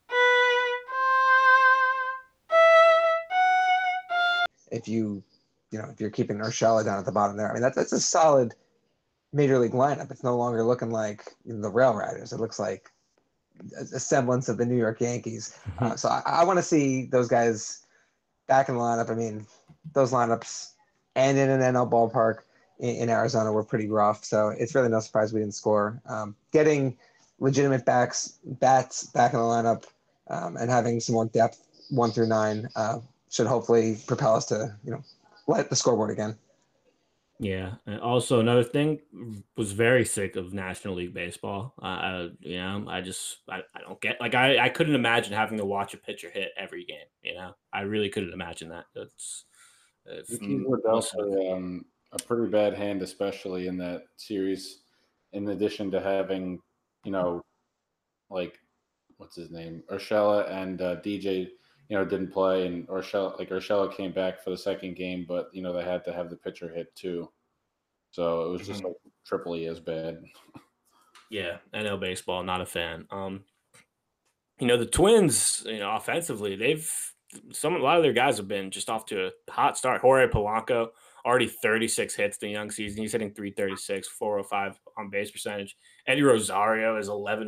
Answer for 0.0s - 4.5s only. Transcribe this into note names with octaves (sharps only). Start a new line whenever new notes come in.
B4
C5
E5
F#5
F5